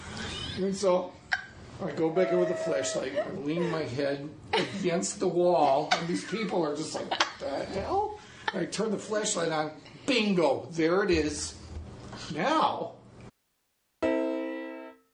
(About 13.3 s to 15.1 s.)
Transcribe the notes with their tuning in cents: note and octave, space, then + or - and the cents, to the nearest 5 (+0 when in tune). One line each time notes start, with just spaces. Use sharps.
C4 +5 E4 -30 A#4 -45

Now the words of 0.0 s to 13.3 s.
Ben? And so I go back in with the flashlight, I lean my head against the wall, and these people are just like, "What the hell?" I turn the flashlight on. Bingo! There it is. Now